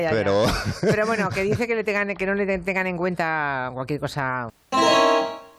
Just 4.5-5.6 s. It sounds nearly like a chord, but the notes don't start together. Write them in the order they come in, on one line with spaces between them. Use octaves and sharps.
C4 E4 A#4 D#4 C#4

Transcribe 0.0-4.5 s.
ya. Pero, ya. Pero bueno, que dice que, le tengan, que no le tengan en cuenta cualquier cosa,